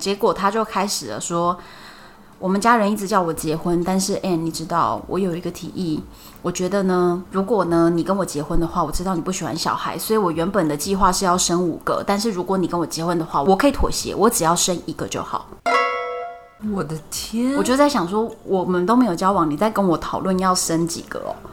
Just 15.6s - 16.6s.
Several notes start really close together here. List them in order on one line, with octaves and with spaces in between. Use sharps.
F5 E5 B4 C#5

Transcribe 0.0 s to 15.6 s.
结果他就开始了说。我们家人一直叫我结婚，但是 Ann，你知道我有一个提议，我觉得呢，如果呢你跟我结婚的话，我知道你不喜欢小孩，所以我原本的计划是要生五个，但是如果你跟我结婚的话，我可以妥协，我只要生一个就好。